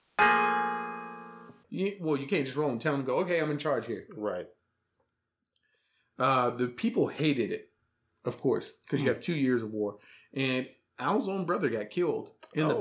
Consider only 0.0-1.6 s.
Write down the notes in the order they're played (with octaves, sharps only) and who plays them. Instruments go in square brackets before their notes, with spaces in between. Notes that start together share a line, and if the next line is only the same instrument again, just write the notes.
[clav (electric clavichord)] F3 A3 A#3 [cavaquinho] G#4